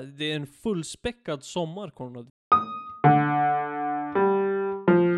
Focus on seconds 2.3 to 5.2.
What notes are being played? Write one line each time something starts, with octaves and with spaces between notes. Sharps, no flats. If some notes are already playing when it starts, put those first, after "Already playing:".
D#6
D3
G3
F3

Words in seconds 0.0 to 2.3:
Det är en fullspäckad sommar, Konrad.